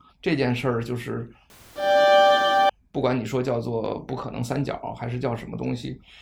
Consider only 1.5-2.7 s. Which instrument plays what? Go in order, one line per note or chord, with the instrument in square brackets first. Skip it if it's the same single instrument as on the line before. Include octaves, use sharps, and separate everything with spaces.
[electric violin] D5 G5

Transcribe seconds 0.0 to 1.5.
这件事儿就是